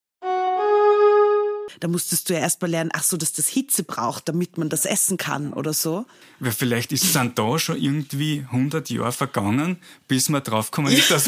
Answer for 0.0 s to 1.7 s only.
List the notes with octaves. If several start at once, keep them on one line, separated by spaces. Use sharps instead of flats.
F#4
G#4